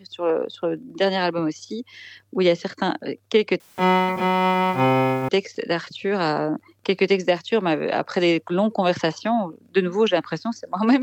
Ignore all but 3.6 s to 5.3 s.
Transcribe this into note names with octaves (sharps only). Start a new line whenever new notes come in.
F#3
F#3
C3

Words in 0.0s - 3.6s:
sur, le- sur le dernier album aussi, où il y a certains, euh, quelques